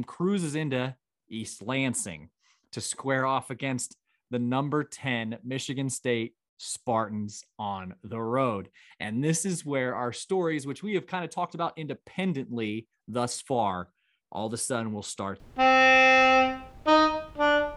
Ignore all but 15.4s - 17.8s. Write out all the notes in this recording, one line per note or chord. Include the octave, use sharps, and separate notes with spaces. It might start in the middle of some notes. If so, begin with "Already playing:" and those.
C4
D#4
D4